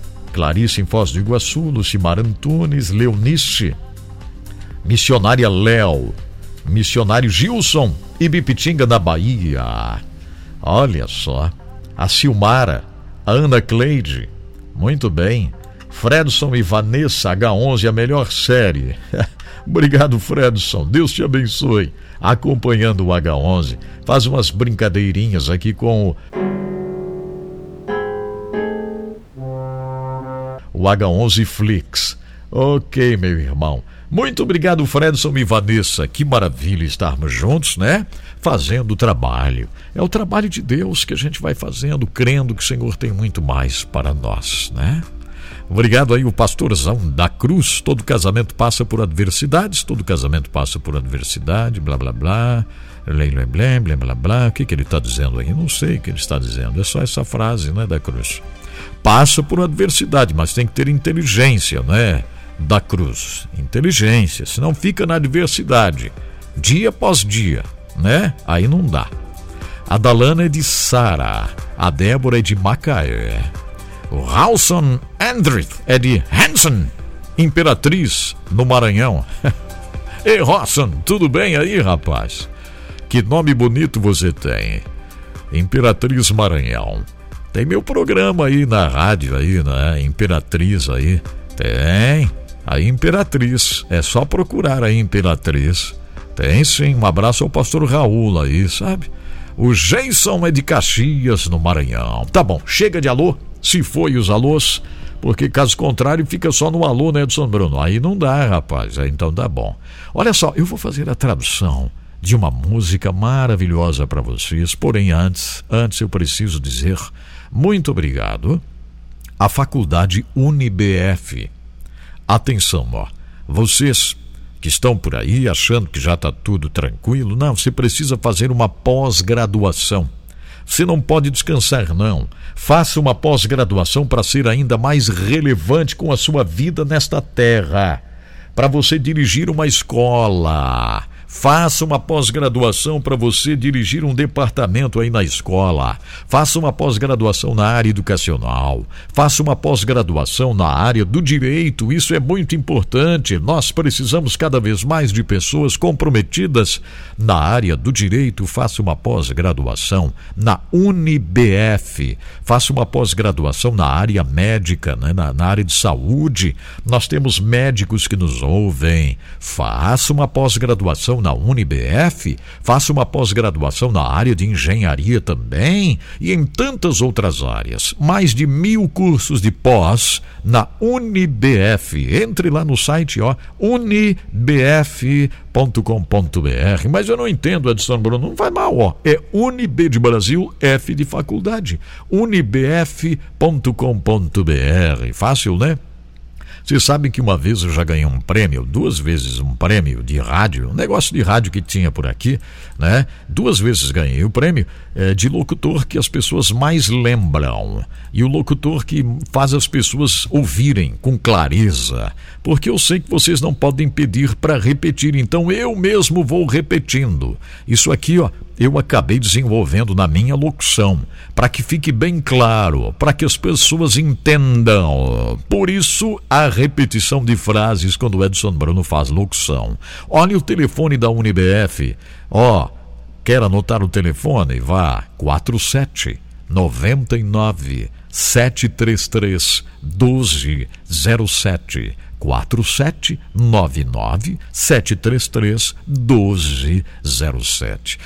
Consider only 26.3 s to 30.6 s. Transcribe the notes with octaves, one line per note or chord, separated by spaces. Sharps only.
E2 D3 F#3 G3 B3
G#2 G4 G#4 G5 B5 E6
A3 C4 D#4 G4 G#4
C3
C3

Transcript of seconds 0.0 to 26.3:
Clarice em Foz do Iguaçu, Lucimar Antunes, Leonice, Missionária Léo, missionário Gilson, Ibipitinga, na Bahia. Olha só. A Silmara, a Ana Cleide. Muito bem. Fredson e Vanessa, H11, a melhor série. Obrigado, Fredson. Deus te abençoe. Acompanhando o H11. Faz umas brincadeirinhas aqui com